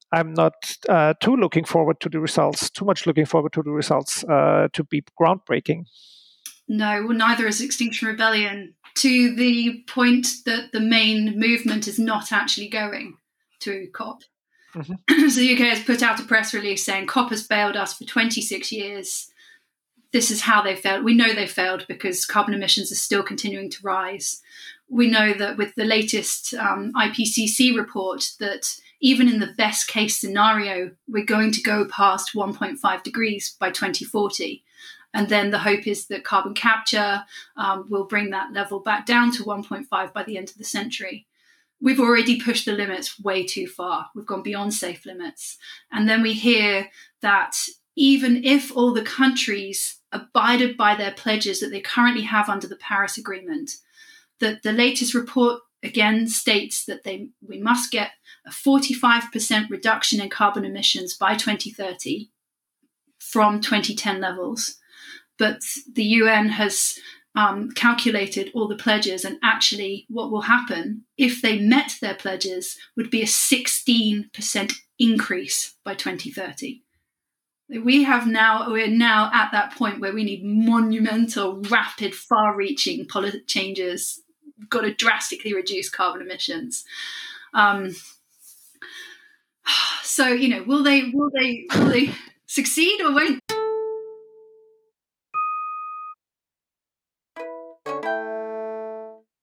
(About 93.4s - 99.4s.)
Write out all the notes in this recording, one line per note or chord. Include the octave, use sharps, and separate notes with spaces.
A4
D#6 D#7
E4 B4
D3 C#4 F#4 C#5
A3 E4 G5